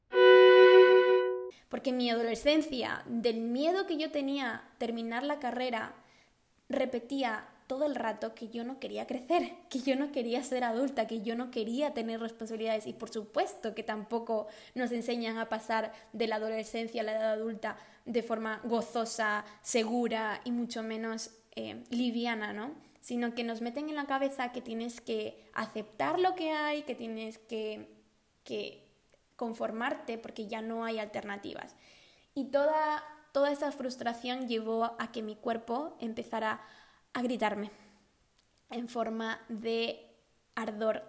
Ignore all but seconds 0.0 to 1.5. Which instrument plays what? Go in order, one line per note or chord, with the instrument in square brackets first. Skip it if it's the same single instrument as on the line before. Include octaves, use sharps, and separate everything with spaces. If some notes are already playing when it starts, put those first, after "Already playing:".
[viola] F#4 B4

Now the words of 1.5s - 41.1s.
Porque mi adolescencia, del miedo que yo tenía terminar la carrera, repetía todo el rato que yo no quería crecer, que yo no quería ser adulta, que yo no quería tener responsabilidades y por supuesto que tampoco nos enseñan a pasar de la adolescencia a la edad adulta de forma gozosa, segura y mucho menos eh, liviana, ¿no? Sino que nos meten en la cabeza que tienes que aceptar lo que hay, que tienes que, que conformarte porque ya no hay alternativas. Y toda, toda esa frustración llevó a que mi cuerpo empezara a gritarme en forma de ardor